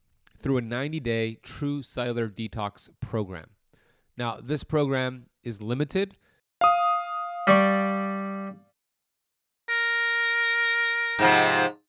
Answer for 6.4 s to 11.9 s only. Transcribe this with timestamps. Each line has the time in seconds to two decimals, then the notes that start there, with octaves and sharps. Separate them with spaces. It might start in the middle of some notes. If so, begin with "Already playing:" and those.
6.61 F5 D#6
7.47 G3 D5 C#6
9.69 A#4
11.19 G#2 C3 F3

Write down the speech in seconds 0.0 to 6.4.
through a 90 day true cellular detox program. Now, this program is limited.